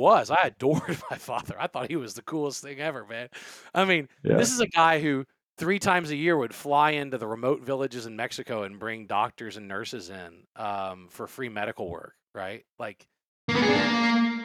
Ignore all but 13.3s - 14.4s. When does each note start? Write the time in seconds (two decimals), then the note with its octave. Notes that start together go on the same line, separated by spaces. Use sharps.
13.49 A#3
13.55 B3
13.62 G#4
13.69 D4
13.75 A#3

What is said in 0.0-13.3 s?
was. I adored my father. I thought he was the coolest thing ever, man. I mean, yeah. this is a guy who three times a year would fly into the remote villages in Mexico and bring doctors and nurses in um, for free medical work. Right? Like